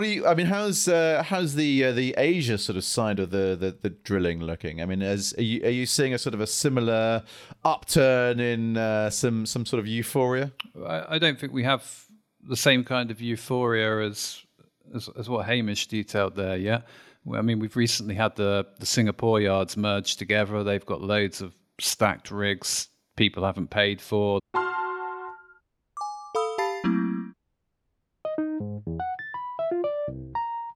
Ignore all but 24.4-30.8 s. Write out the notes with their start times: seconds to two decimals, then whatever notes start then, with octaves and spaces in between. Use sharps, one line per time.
24.54 F#4 A5 C6 F6
25.97 G#5 D6
26.35 A4 F5 B5 D#6 E6
26.58 G4 F5 A5 B5 A6 C7
26.84 F#3 A3 A#3 C4 E4
28.25 D#5
28.38 D#4
28.60 G#2
28.87 E2
29.00 F#5
29.19 A6
29.34 B5
29.59 E5
29.71 F4
29.84 D5
30.08 C2
30.35 A#5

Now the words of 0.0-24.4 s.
are you? I mean, how's uh, how's the uh, the Asia sort of side of the, the, the drilling looking? I mean, as are you, are you seeing a sort of a similar upturn in uh, some some sort of euphoria? I, I, don't think we have the same kind of euphoria as as, as what Hamish detailed there. Yeah. I mean, we've recently had the, the Singapore yards merged together. They've got loads of stacked rigs people haven't paid for